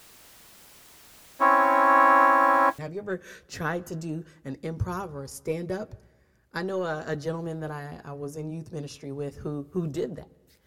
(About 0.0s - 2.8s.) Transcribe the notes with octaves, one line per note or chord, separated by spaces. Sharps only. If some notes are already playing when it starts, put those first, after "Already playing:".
C4 C#4 E4 C#5